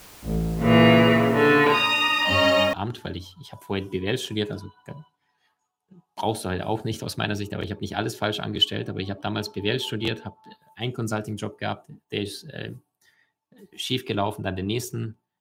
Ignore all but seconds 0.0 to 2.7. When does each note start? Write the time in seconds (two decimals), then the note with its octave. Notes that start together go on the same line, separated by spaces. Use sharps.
0.23 A1
0.59 A#2 C#3 E3
1.32 D3
1.69 D4 A#5 D#6
2.27 G2 C#4 D#5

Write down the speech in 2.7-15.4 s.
Amt, weil ich, ich habe vorher BWL studiert, also brauchst du halt auch nicht aus meiner Sicht, aber ich habe nicht alles falsch angestellt, aber ich habe damals BWL studiert, habe einen Consulting-Job gehabt, der ist äh, schief dann den nächsten